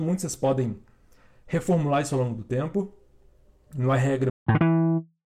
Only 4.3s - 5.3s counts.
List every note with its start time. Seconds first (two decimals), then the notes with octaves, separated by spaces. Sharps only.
4.48 A2
4.55 D3
4.61 E3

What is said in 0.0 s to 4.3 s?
muito. Vocês podem reformular isso ao longo do tempo. Não é regra